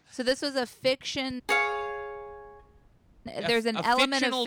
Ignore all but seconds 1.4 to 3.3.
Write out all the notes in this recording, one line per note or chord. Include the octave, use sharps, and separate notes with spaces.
G#4 C#5 F5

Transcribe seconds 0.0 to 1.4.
So this was a fiction.